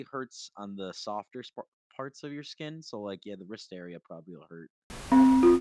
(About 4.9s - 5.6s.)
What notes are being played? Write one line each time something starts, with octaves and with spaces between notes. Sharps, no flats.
C4
F4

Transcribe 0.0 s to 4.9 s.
hurts on the softer sp- parts of your skin. So like, yeah, the wrist area probably will hurt.